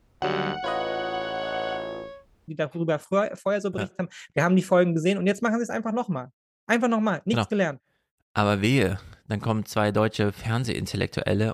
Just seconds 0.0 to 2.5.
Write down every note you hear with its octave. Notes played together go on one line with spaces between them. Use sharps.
D#2 D3 F#3 G3 F#5
A1 F4 B4 C#5 D#5